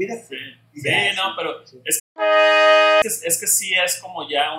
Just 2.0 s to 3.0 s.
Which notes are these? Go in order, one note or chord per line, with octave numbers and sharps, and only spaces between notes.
D#4 G#4 D#5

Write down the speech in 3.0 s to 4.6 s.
que, es que sí es como ya